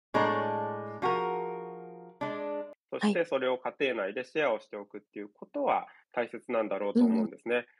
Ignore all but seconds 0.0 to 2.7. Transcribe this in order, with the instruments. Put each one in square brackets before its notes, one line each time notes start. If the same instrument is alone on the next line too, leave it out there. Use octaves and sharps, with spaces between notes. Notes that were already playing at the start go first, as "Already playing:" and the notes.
[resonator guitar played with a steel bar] A2 G#3 D4 A4 C#5 A#5
F3 F#4 G#4 A#4
G#3 D4